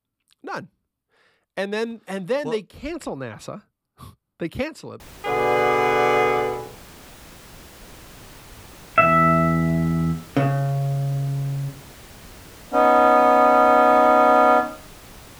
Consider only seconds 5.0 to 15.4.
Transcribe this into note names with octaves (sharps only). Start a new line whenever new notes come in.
B2 D3 G#4 B4 D5
E2 G2 E5
C#3
B3 C#4 D#4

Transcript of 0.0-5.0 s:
None. And then and then they cancel NASA. they cancel it.